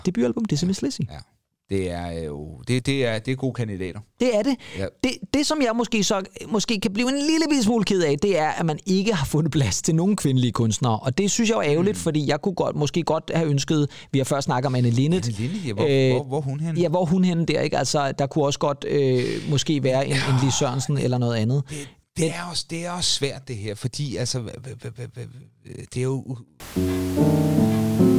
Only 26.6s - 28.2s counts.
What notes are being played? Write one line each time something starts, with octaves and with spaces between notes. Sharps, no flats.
F#2
D#3 A3 D4
A2
F#3 C4